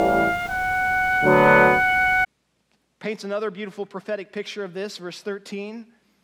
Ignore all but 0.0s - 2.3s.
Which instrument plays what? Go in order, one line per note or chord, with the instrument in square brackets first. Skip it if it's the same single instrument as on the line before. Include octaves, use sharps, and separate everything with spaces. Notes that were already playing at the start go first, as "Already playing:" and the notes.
Already playing: [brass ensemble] A1 A2 E3 G3 F5
F#5
D2 D3 F#3 B3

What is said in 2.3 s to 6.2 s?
Paints another beautiful prophetic picture of this, verse 13.